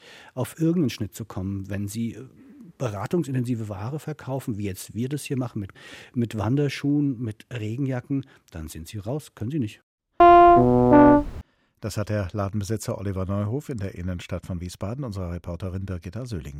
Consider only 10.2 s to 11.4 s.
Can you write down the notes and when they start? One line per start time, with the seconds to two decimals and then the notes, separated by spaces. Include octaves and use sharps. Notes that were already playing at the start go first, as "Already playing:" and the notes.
Already playing: F4
10.56 B2
10.91 D4